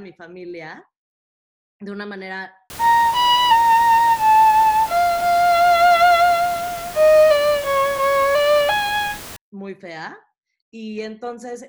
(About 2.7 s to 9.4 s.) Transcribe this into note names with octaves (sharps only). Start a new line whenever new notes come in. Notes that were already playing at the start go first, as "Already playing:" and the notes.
A#5
B5
A#5
A5
F5
F5
D#5
D5
C#5
C#5
D5
G#5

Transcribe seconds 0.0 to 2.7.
mi familia de una manera